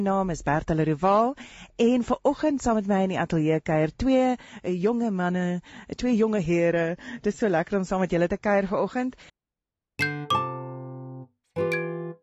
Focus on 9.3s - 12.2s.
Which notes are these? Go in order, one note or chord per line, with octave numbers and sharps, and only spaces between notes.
D3 G6 C7 E7
C3 F4 A5 D6
E3 F4 G4
G#6 D7